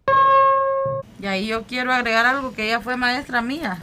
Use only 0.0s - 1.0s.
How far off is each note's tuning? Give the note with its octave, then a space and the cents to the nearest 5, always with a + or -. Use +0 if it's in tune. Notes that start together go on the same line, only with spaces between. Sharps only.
C#5 -40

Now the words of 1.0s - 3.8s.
Y ahí yo quiero agregar algo que ella fue maestra mía.